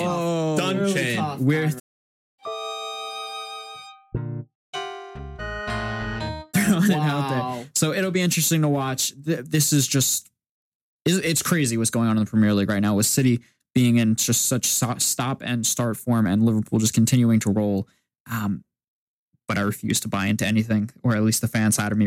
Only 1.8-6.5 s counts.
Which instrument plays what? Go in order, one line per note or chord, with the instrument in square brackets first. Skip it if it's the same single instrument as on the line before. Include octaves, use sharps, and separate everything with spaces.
[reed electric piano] A4 E5 D6 [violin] G5 D#6
[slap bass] A#2 D3
[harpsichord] F4 G4 F#5
[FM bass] C#2
[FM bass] A1 [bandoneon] G#3 D#5 F#6
[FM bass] A#1 [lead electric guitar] A2 [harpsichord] F4 C6
[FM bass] F#1
[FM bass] D#2 [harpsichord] D#4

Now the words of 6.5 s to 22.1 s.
throwing it out there. So it'll be interesting to watch. This is just it's- it's crazy what's going on in the Premier League right now with City being in just such stop and start form and Liverpool just continuing to roll. Um, but I refuse to buy into anything, or at least the fan side of me